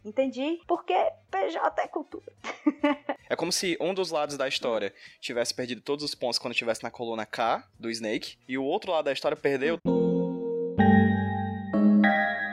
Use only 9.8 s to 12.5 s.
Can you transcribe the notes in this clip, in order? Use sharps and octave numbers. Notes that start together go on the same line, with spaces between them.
F3 A3 C4 A#4
G2 G3 A3 G5 G#5 A#6
G#3 D#4 C#5 E5
D#5 F5 G5 G#6 A#6 B6